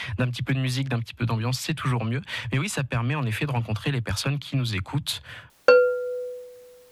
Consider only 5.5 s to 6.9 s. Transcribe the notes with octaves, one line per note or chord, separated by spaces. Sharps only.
B4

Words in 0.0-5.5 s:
d'un petit peu de musique, d'un petit peu d'ambiance, c'est toujours mieux. Mais oui, ça permet en effet de rencontrer les personnes qui nous écoutent.